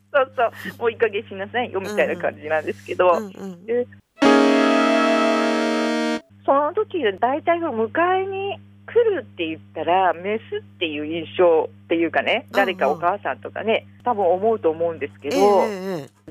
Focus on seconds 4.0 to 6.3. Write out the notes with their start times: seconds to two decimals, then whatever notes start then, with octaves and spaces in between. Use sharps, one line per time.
4.22 A#3 C#4 D#4 G#4 E5